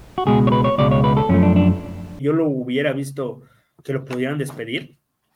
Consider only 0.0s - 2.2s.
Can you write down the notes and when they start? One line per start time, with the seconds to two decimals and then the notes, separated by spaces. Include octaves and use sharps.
0.18 F#4
0.26 C#2 B2 G#3 G#4
0.47 C#5
0.52 B4
0.64 C#5
0.78 C#2 B2 G#3 D5
0.91 C#5
1.04 B4
1.17 A4
1.29 F#2 F3 A3 C#4
1.43 D4
1.56 D4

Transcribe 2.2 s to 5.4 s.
yo lo hubiera visto que lo pudieran despedir